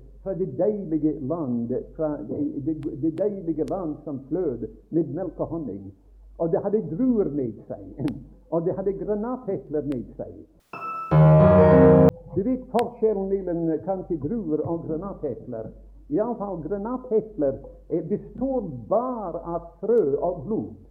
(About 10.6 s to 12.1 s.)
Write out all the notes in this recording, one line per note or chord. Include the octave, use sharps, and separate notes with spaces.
E6
D#2
F#2
A#4
C4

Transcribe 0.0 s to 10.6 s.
fra det deilige land, fra det, det, det deilige land som flød med melk og honning. Og det hadde druer med seg, og det hadde granatetler med seg.